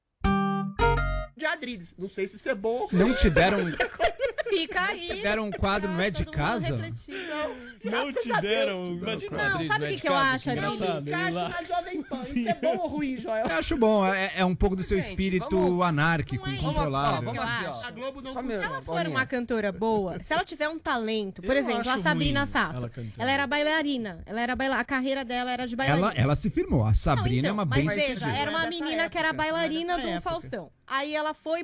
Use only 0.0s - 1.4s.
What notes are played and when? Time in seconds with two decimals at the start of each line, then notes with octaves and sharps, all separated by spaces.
0.24 D#3 G3 G4
0.79 F#1 C#3 G#4 A#4 F5
0.97 D#5 F5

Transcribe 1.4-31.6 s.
de Adrides. Não sei se isso é bom ou Não te deram, Fica aí. te deram um quadro, não é de casa? Não te deram. Imagina Não, sabe não o é que que eu acho, engraçado, ele Encaixe lá. na Jovem Pan. Isso é bom ou ruim, Joel? Eu acho bom, é, é um pouco do seu espírito anárquico, incontrolável. Vamos aqui, ó. A Globo não Só Se ela for Paulinha. uma cantora boa, se ela tiver um talento, por Eu exemplo, a acho Sabrina ruim Sato, ela ela, cantando. era bailarina, ela era baila... a carreira dela era de bailarina. Ela, ela se firmou. A Sabrina Não, é uma então, bem mas veja, sucedida. era uma Não é dessa menina que era época, não é bailarina dessa do época. Faustão. Aí ela foi